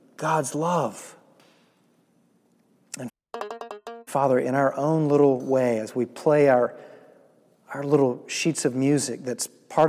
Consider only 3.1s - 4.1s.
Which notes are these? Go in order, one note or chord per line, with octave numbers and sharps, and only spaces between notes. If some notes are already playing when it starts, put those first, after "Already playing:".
A#3
G#3
A#3
A#3
G#3
A#3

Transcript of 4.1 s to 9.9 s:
Father, in our own little way, as we play our our little sheets of music that's part